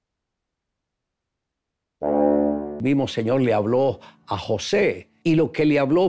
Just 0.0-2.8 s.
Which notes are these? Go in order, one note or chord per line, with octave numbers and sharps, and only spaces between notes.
D2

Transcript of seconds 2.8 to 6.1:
mismo Señor le habló a José y lo que le habló